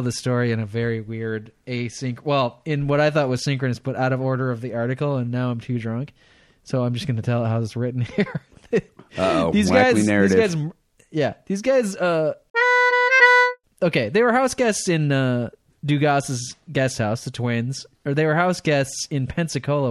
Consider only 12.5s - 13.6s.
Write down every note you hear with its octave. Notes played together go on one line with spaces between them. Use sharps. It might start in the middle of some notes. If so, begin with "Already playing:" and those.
A#4
B4
B4
C5
B4